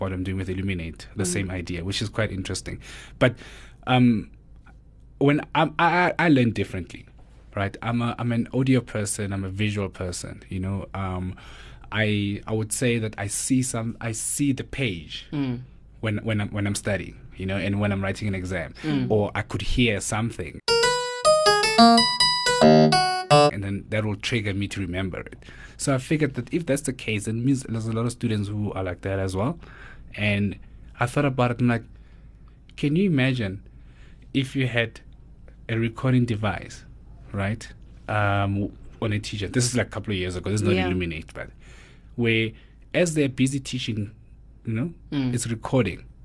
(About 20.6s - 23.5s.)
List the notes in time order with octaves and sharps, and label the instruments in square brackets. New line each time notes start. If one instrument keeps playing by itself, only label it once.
[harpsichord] A#4
B4
D#5
G#4
A4
A#3
B5
B5
B4
D#2
F#4
D3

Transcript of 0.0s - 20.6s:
what I'm doing with Illuminate, the same idea, which is quite interesting. But um, when I'm, I I I learn differently, right? I'm a I'm an audio person. I'm a visual person. You know, um, I I would say that I see some I see the page when when I'm when I'm studying, you know, and when I'm writing an exam, or I could hear something,